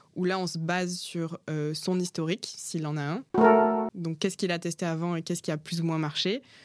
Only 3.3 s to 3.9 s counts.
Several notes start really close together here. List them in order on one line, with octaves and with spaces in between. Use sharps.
F#4 A3 A#4 A4